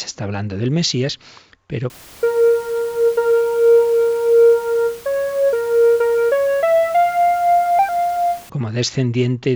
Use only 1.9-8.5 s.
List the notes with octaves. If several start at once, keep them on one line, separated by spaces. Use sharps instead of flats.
A#4
A#4
C#5
A#4
A#4
C#5
E5
F5
G5
F5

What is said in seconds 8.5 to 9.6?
como descendiente